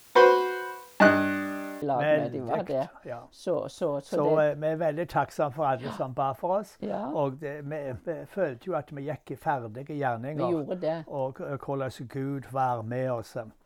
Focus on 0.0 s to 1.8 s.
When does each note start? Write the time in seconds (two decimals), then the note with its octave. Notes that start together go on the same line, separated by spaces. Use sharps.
0.15 F#4 B4 C5
1.00 G2 D#5 F#6